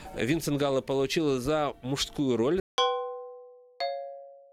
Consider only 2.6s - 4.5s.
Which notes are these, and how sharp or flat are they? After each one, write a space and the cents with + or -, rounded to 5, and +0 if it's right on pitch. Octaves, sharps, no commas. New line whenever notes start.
B4 +0 G5 -25 C6 +0
C#5 +0 F5 +0